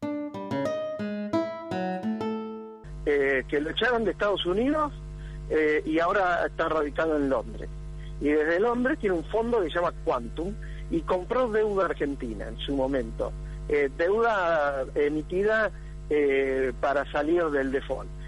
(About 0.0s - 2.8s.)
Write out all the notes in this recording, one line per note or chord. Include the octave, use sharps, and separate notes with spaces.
D4
G3
C#3
D#5
G#3
E4
F#3
A3
A4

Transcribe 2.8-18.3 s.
eh, que lo echaron de Estados Unidos eh, y ahora está radicado en Londres. Y desde Londres tiene un fondo que se llama Quantum y compró deuda argentina en su momento, eh, deuda emitida para salir del default.